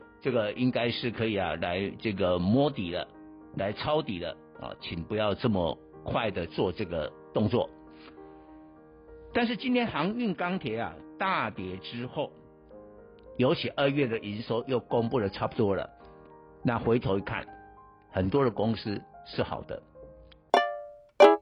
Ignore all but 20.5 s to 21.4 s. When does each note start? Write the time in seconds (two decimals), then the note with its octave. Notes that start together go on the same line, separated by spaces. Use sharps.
20.54 D5 F5
21.20 E4 G#4 D5